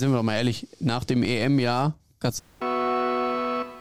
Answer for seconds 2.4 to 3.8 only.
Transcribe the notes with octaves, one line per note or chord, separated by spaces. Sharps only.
B3 F#4 E5 C#6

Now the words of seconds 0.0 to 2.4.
sind wir doch mal ehrlich, nach dem EM-Jahr kannst